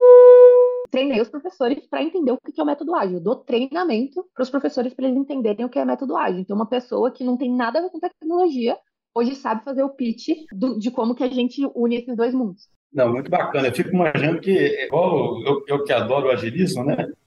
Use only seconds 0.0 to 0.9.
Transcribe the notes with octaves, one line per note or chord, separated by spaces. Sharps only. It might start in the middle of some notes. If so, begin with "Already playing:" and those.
Already playing: B4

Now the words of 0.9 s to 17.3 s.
Treinei os professores para entender o que é o método ágil. Eu dou treinamento para os professores para eles entenderem o que é método ágil. Então, uma pessoa que não tem nada a ver com tecnologia hoje sabe fazer o pitch do, de como que a gente une esses dois mundos. Não, muito bacana. Eu fico imaginando que, igual eu, eu que adoro o agilismo, né?